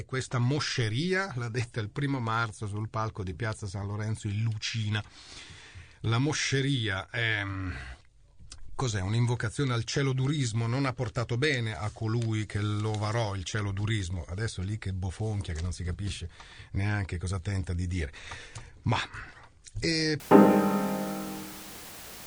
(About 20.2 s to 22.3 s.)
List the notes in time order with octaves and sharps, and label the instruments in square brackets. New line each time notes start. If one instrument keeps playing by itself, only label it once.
[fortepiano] G#1 G2 D#3 G#3 C4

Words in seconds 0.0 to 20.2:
è questa mosceria? L'ha detta il primo marzo sul palco di Piazza San Lorenzo in Lucina. La mosceria è cos'è? Un'invocazione al cielo durismo non ha portato bene a colui che lo varò il cielo durismo. Adesso lì che bofonchia che non si capisce neanche cosa tenta di dire. Ma e